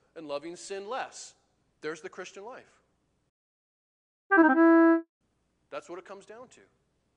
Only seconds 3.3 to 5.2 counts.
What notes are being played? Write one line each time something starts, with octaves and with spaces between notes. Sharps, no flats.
G4
E4
D#4
C4
E4